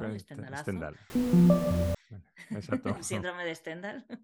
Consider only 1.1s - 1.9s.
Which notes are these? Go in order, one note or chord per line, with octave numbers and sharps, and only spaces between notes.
B3
F3
D5
F2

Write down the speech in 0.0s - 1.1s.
Pues, Stendhalazo. Stendhal.